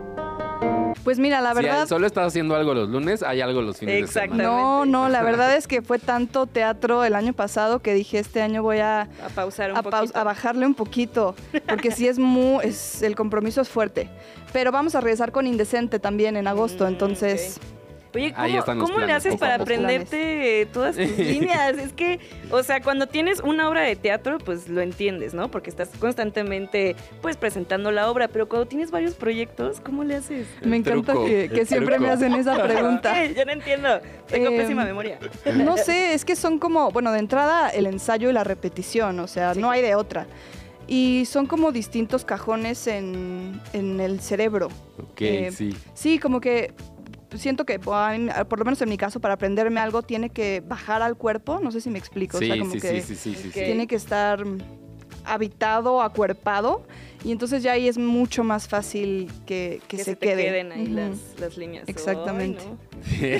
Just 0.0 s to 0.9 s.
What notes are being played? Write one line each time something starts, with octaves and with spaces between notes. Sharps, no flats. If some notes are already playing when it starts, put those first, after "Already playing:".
Already playing: G2 F3 G4
D#4
D#4
A2 G3 A#3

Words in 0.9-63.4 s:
Pues mira, la Si verdad. solo estás haciendo algo los lunes, hay algo los fines de semana. Exactamente. No, no, la verdad es que fue tanto teatro el año pasado que dije este año voy a, A pausar un a, paus- poquito. a bajarle un poquito, porque sí es muy, es, el compromiso es fuerte. Pero vamos a regresar con Indecente también en agosto, Mm, entonces Oye, Ahí ¿cómo, están los cómo le haces para aprenderte todas tus líneas? Es que, o sea, cuando tienes una obra de teatro, pues lo entiendes, ¿no? Porque estás constantemente, pues, presentando la obra. Pero cuando tienes varios proyectos, ¿cómo le haces? El me encanta truco, que, siempre me hacen esa pregunta. ¿Qué? Yo no entiendo. Tengo Eh, pésima memoria. No sé, es que son como, bueno, de entrada el ensayo y la repetición, o sea, Sí, no hay de otra. Y son como distintos cajones en, en el cerebro. Ok, Eh, sí. Sí, como que siento que, por lo menos en mi caso, para aprenderme algo tiene que bajar al cuerpo, no sé si me explico. Sí, o sea, como sí, que sí, sí, sí, sí, Ok. sí. tiene que estar habitado, acuerpado, y entonces ya ahí es mucho más fácil que, que, Que se, se te quede. queden ahí las, las líneas. Exactamente. No.